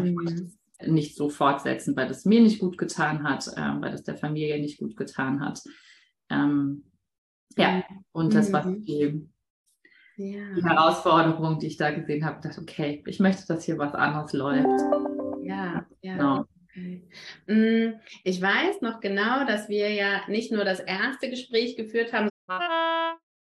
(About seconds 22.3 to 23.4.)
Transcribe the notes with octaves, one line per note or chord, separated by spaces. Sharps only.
F#3
F4
E4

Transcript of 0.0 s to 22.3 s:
Mhm. Nicht so fortsetzen, weil das mir nicht gut getan hat, ähm, weil das der Familie nicht gut getan hat. Ähm, ja, und das war mhm. die ja. die Herausforderung, die ich da gesehen habe, dachte, okay, ich möchte, dass hier was anderes läuft. Ja, ja. Genau. Okay. Mm, ich weiß noch genau, dass wir ja nicht nur das erste Gespräch geführt haben,